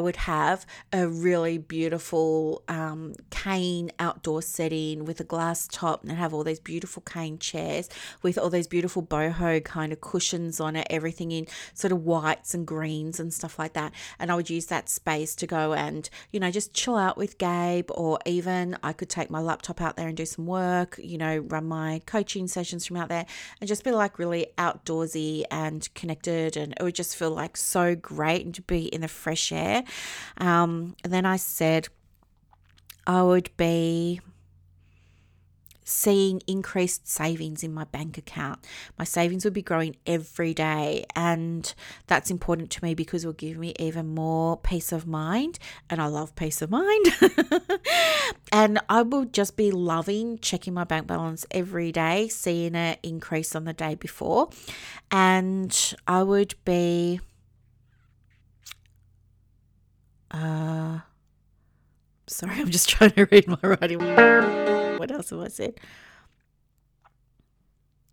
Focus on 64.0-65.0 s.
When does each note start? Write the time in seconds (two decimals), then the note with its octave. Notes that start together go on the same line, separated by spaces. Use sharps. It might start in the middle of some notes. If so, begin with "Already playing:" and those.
Already playing: F3 G#3 D4
64.17 A#3 D4
64.42 G#3
64.66 G#3